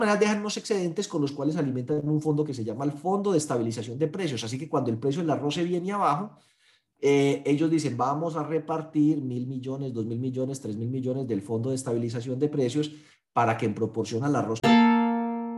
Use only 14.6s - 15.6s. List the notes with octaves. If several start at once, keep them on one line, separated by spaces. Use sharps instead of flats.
A#3 A4 F5